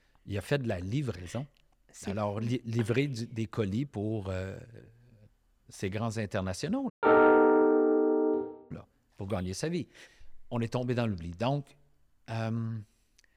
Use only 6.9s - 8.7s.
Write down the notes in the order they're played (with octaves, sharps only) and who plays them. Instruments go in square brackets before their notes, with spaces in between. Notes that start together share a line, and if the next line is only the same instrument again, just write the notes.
[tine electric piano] B3 D#4 G4 A4 A#4